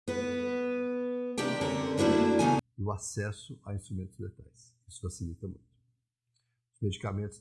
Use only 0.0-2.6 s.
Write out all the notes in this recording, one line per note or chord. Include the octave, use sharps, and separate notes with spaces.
B3 B4
C3 D#3 D4 G4 G5
D3 C4 C#4 A#4
A3 A#3 D4 E4 F#4
C#3 B3 D#4 A#4 G#5